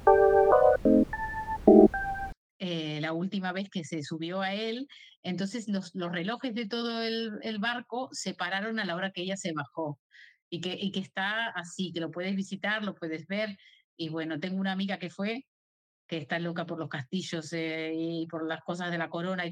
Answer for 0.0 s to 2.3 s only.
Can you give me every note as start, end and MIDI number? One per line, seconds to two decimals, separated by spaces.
0.07 0.51 67
0.07 0.51 69
0.07 0.51 74
0.07 0.51 79
0.52 0.75 71
0.52 0.75 72
0.52 0.75 74
0.52 0.75 75
0.52 0.75 78
0.85 1.03 57
0.85 1.03 60
0.85 1.03 63
1.13 1.56 81
1.67 1.86 56
1.67 1.86 57
1.67 1.86 63
1.67 1.86 64
1.67 1.86 66
1.67 1.86 67
1.94 2.30 79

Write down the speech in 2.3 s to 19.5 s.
eh, la última vez que se subió a él, entonces los, los relojes de todo el, barco se pararon a la hora que ella se bajó y que, y que está así, que lo puedes visitar, lo puedes ver. Y bueno, tengo una amiga que fue, que está loca por los castillos eh, y por las cosas de la corona y